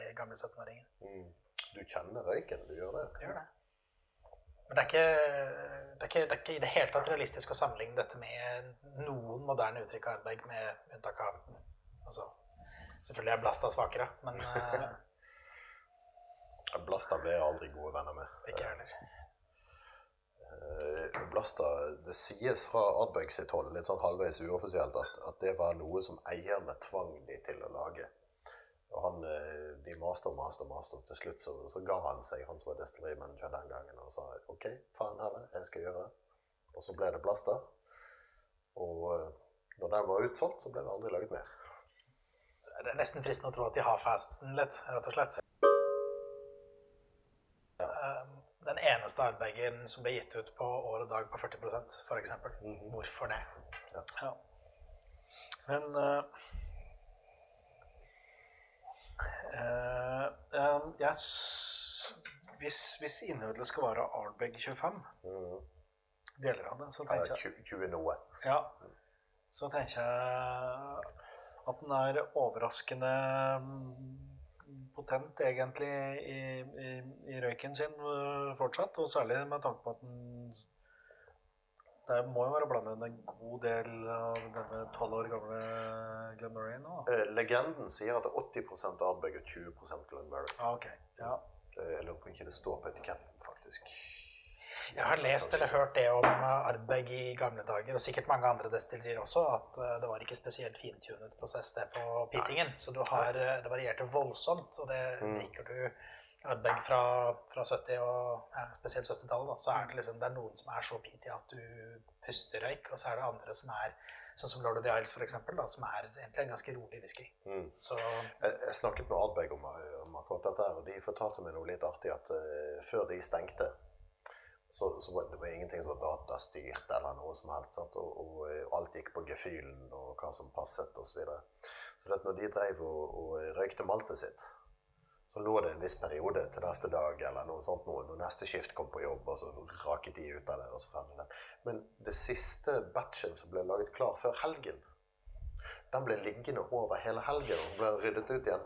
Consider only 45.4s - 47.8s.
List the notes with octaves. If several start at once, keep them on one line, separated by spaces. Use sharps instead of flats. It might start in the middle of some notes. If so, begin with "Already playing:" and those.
G#4 A#4 C#5 C6 D6 D#6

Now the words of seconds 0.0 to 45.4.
i gamle 17-åringen. Mm. Du kjenner røyken, du gjør det? Jeg gjør det. Men det er ikke, det, er ikke, det er ikke i det hele tatt realistisk å sammenligne dette med noen moderne uttrykk av Ardbeg, med unntak av altså, Selvfølgelig er Blasta svakere, men uh, Blasta ble jeg aldri gode venner med. Ikke heller. Uh, Blasta, Det sies fra Ardbeg sitt hold, litt sånn halvveis uoffisielt, at, at, det var noe som eierne tvang de til å lage. Og han, De maste og maste og maste, og til slutt så, så, ga han seg, han som var destillerimanager den gangen, og sa OK, faen heller, jeg skal gjøre det. Og så ble det Blaster. Og når den var utsolgt, så ble det aldri laget mer. Så er det nesten fristende å tro at de har fasten litt, rett og slett.